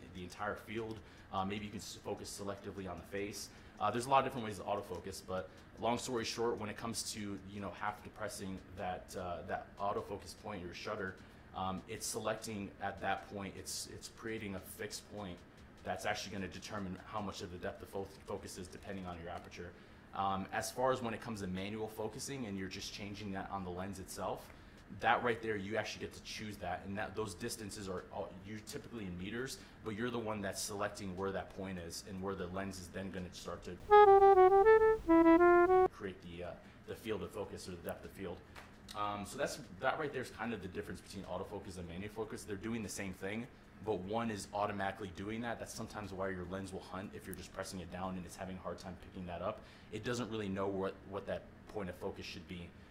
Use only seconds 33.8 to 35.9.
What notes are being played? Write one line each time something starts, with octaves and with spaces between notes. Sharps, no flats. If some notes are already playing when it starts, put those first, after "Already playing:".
G#4
G4
G4
F#4
G4
A4
A4
E4
E4
F4
F#4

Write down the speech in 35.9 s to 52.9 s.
create the, uh, the field of focus or the depth of field. Um, so that's that right there is kind of the difference between autofocus and manual focus. They're doing the same thing, but one is automatically doing that. That's sometimes why your lens will hunt if you're just pressing it down and it's having a hard time picking that up. It doesn't really know what, what that point of focus should be.